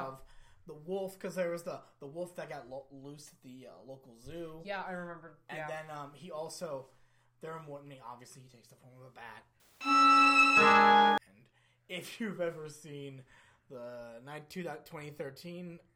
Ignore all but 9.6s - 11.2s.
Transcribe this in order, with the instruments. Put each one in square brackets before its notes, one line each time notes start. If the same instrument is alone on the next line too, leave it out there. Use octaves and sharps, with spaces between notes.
[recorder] C#4 [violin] E6
[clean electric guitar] G#3 D4 [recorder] A#4 [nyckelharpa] G#5